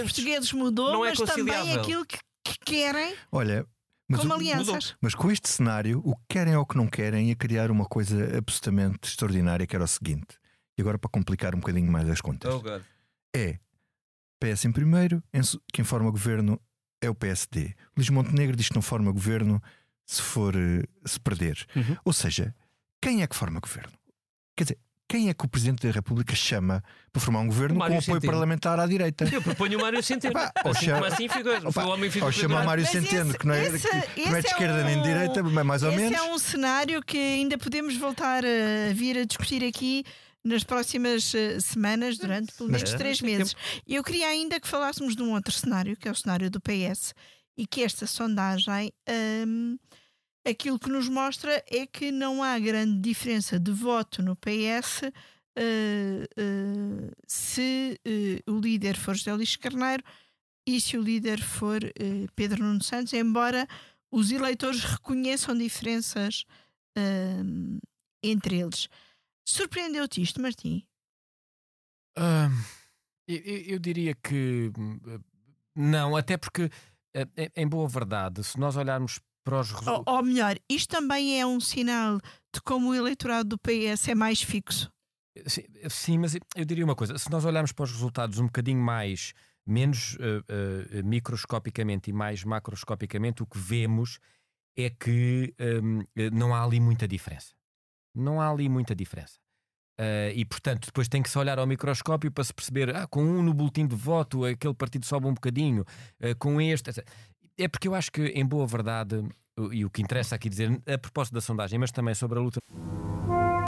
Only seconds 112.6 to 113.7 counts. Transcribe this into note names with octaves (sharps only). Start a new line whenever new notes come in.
G1 E2 G#2
F4